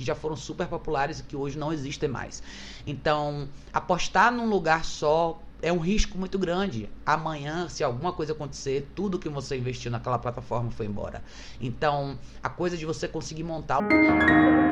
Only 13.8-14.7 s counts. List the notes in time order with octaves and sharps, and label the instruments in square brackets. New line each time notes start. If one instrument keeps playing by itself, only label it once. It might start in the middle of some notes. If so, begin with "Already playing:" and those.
Already playing: [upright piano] G#3
D#4 C7
D#2
G#6
D#3 A#6
C4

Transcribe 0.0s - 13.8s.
já foram super populares e que hoje não existem mais. Então, apostar num lugar só é um risco muito grande. Amanhã, se alguma coisa acontecer, tudo que você investiu naquela plataforma foi embora. Então, a coisa de você conseguir montar